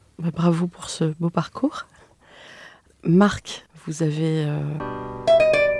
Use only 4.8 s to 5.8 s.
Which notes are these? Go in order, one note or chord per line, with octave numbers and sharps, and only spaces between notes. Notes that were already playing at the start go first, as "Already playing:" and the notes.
Already playing: B2 G3 D4 D5
E5
D#5
D5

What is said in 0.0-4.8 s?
Bah, bravo pour ce beau parcours. Marc, vous avez euh,